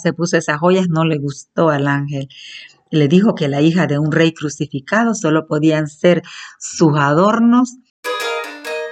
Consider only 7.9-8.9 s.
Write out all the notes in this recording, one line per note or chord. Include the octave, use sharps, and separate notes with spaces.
G#4 B4 D5
G#4 A#4 D#5 F5
D4
A#3 D#5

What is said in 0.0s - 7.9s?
se puso esas joyas no le gustó al ángel. Le dijo que la hija de un rey crucificado solo podían ser sus adornos